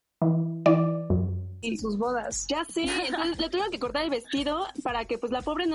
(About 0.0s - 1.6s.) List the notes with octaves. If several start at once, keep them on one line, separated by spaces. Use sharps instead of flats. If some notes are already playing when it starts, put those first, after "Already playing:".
E3
E3 D5
F#2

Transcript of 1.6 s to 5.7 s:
en sus bodas. Ya sé, entonces le tuvieron que cortar el vestido para que pues la pobre no